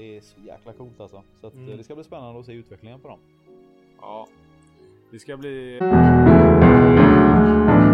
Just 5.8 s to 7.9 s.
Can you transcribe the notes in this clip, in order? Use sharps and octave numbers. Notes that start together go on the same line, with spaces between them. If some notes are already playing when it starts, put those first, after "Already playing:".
Already playing: F#3 F#4
E1 E2 B2
E1 D2 C#3 E3 A3 E4
C#2 B2 G#3
D2 C#3 F#3 A3 D4
D2 D3 G#3
B1 A2 E3 D4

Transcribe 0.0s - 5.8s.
Det är så jäkla coolt alltså. Så att, eh, Mm. det ska bli spännande att se utvecklingen på dem. Ja. Det ska bli...